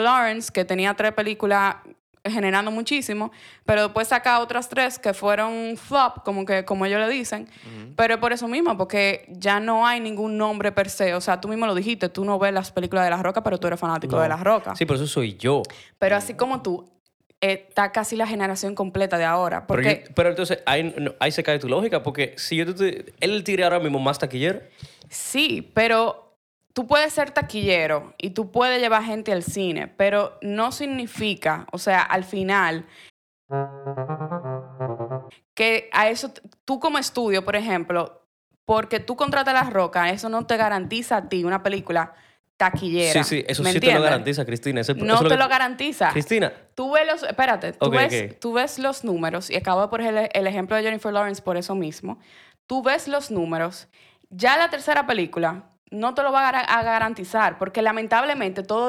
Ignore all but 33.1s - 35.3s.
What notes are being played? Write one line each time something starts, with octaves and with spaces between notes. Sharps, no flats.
C#3
C#3
C3
D#3
D#3
F3
C3
C3
A#2
A#2
C3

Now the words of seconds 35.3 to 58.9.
que a eso, tú como estudio, por ejemplo, porque tú contratas La Roca, eso no te garantiza a ti una película taquillera. Sí, sí, eso ¿me sí te lo garantiza, Cristina. Ese- No eso te que- lo garantiza. Cristina, Tú ves los, espérate, tú, ves, tú ves los números, y acabo de poner el ejemplo de Jennifer Lawrence por eso mismo. Tú ves los números, ya la tercera película no te lo va a, gar- a garantizar, porque lamentablemente todo